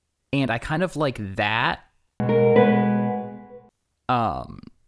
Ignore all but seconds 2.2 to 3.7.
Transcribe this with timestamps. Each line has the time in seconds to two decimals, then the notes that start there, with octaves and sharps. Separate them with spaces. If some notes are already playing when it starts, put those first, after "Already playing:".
Already playing: B2 G#3 B3
2.29 A#4
2.55 B2 G#3 B3 B4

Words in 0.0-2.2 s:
and I kind of like that.